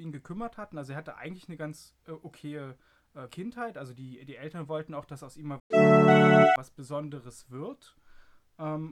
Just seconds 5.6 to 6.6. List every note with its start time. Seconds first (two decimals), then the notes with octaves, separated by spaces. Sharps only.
5.72 D3 F#3 A3 E5
6.08 F#5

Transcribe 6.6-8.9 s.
was Besonderes wird. Ähm,